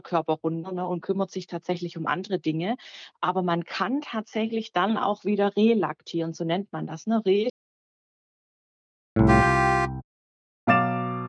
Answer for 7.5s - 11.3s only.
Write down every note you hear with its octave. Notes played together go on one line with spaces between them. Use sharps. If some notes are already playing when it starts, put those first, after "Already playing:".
C2 A2
F4 G4
C2 G5
B2 F#3 F5 D6 A6 E7